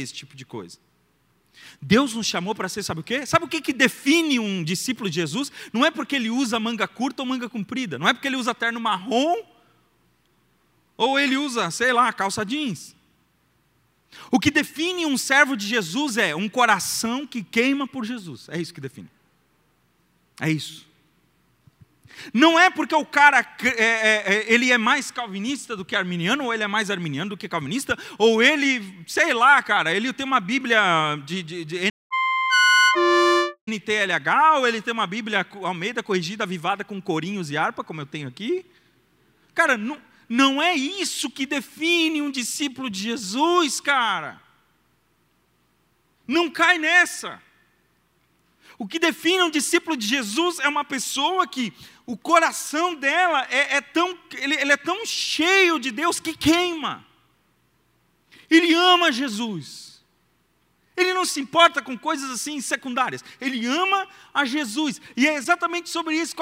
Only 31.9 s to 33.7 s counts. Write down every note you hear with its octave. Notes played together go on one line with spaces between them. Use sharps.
C6
F#6
F4 D5